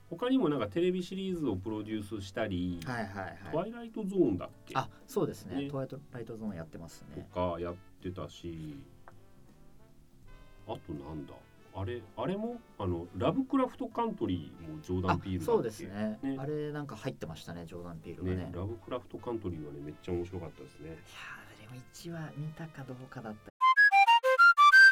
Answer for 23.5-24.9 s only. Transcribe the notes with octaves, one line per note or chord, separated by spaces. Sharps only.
C6
G#6
G5
A#5
C5
F6
D6
G6